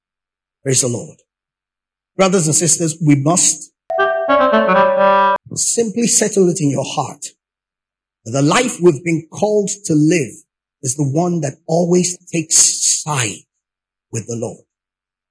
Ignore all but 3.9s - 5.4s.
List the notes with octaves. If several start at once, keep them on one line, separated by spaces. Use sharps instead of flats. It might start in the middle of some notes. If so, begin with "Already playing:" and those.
Already playing: E5 F#5
G4
E5
C#4 D5
C4
A3 C#5
F#3
G3 C#5
G3 D5